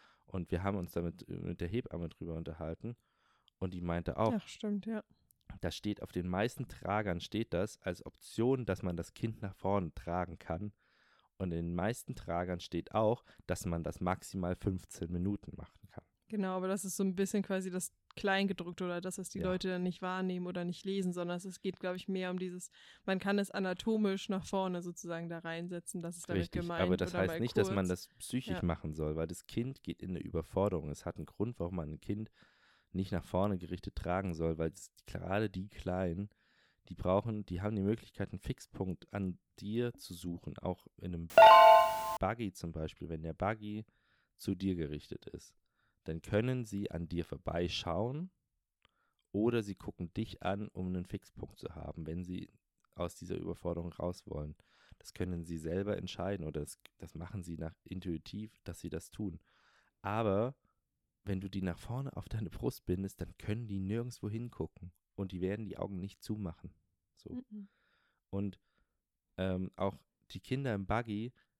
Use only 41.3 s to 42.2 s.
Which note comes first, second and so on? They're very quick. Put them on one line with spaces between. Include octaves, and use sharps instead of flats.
E5 A5 F5 C6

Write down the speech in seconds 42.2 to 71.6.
Buggy zum Beispiel, wenn der Buggy zu dir gerichtet ist, dann können sie an dir vorbeischauen oder sie gucken dich an, um einen Fixpunkt zu haben, wenn sie aus dieser Überforderung raus wollen. Das können sie selber entscheiden oder das, das machen sie nach intuitiv, dass sie das tun. Aber wenn du die nach vorne auf deine Brust bindest, dann können die nirgendwo hingucken und die werden die Augen nicht zumachen. So. Mhm. Und ähm, auch die Kinder im Buggy,